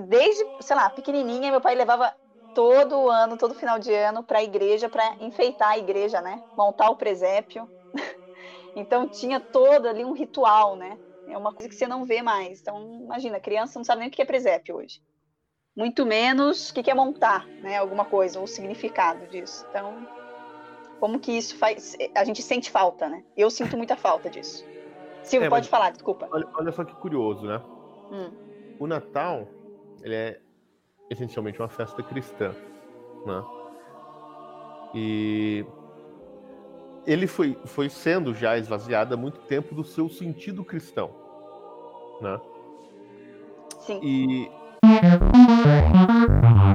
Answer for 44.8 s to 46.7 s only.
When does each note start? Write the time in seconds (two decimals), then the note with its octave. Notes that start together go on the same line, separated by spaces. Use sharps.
44.83 A3
45.02 F3
45.20 D1
45.34 B3
45.48 A#3
45.65 D3
45.80 D#2
45.94 F#3
46.08 A#3
46.28 G1
46.43 A#2
46.55 G2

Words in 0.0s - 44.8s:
desde, sei lá, pequenininha, meu pai levava todo ano, todo final de ano, para a igreja, para enfeitar a igreja, né? Montar o presépio. então tinha todo ali um ritual, né? É uma coisa que você não vê mais. Então, imagina, criança não sabe nem o que é presépio hoje. Muito menos o que é montar, né? Alguma coisa, o significado disso. Então, como que isso faz. A gente sente falta, né? Eu sinto muita falta disso. Silvio, É, pode mas- falar, desculpa. Olha, olha só que curioso, né? Hum. O Natal, ele é essencialmente uma festa cristã, né? E ele foi, foi sendo já esvaziado há muito tempo do seu sentido cristão, né? Sim. E